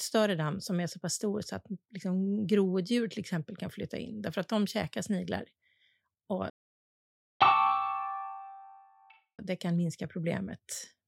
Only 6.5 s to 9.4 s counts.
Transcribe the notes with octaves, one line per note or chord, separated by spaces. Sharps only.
G5 A5 C#6 D6 E6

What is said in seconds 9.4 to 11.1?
det kan minska problemet